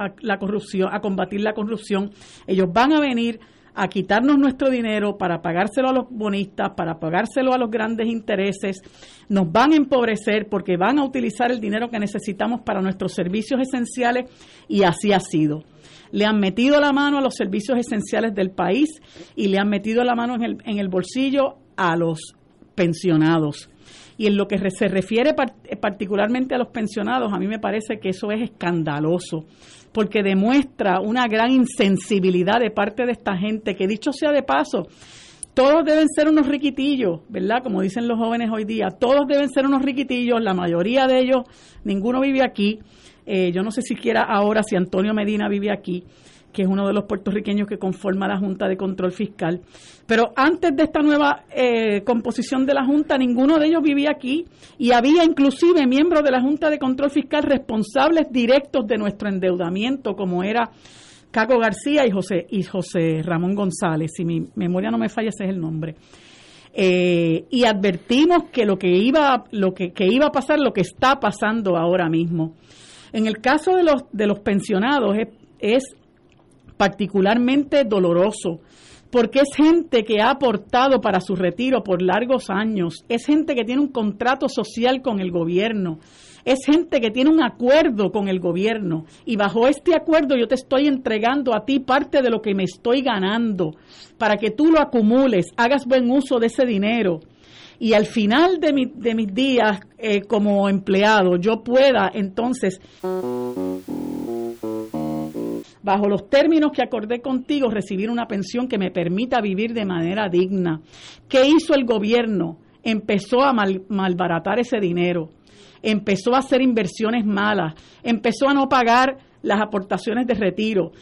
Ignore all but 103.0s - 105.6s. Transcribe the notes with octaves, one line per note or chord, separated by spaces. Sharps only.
F#3
B2
F#2
E1
A#2
A2
D#2
A#1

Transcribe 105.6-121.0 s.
bajo los términos que acordé contigo, recibir una pensión que me permita vivir de manera digna. ¿Qué hizo el gobierno? Empezó a malbaratar ese dinero, empezó a hacer inversiones malas, empezó a no pagar las aportaciones de retiro.